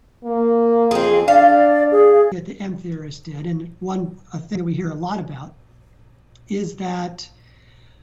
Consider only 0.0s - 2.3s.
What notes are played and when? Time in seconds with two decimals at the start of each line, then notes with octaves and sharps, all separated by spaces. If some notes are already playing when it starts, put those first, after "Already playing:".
0.24 A#3
0.91 F2 C4 G#4
1.28 D4 D5 F5
1.92 G#4